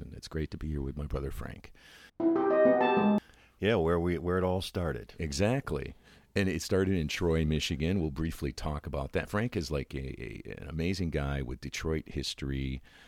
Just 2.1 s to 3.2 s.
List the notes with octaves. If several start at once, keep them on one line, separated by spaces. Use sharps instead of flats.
E4
G4
G4 D#5
B3
G4 A5
G#3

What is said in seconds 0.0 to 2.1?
And it's great to be here with my brother Frank.